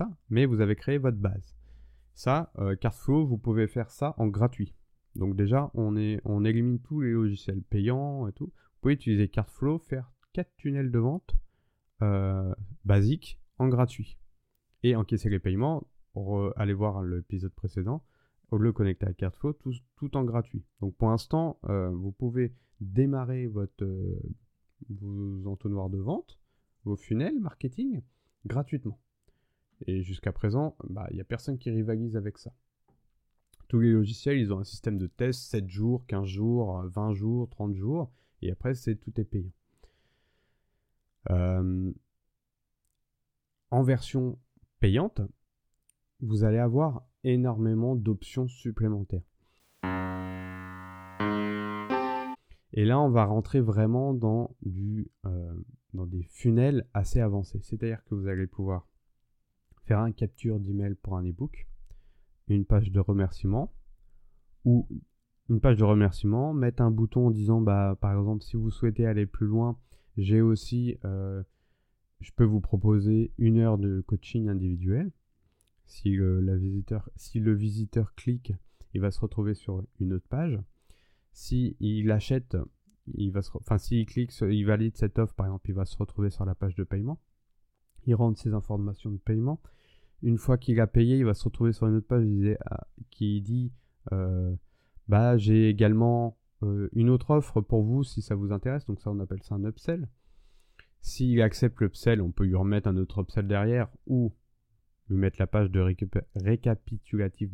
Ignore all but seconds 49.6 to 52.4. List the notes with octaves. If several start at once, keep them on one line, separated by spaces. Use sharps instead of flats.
F#2
G#2
C4 G4 A5